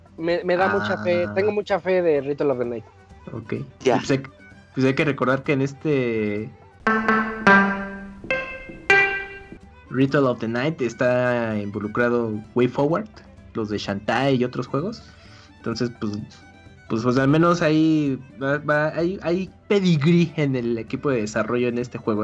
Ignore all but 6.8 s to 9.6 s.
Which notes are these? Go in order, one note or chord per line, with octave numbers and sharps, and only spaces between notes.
A3
A3
G3
C5
G4